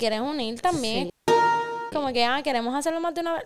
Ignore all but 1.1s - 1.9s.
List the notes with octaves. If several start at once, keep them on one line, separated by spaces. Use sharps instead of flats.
A#4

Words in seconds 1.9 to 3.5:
como que, ah, queremos hacerlo más de una vez.